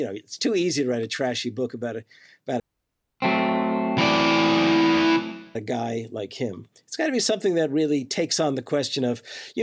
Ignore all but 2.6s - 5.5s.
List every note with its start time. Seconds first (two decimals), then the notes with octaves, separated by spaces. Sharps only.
3.22 F#3 A3 C4
3.98 E3 D5